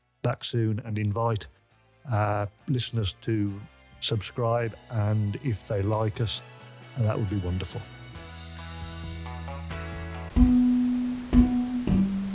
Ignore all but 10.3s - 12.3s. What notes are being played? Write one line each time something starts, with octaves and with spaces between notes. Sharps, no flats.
B3
B3
G3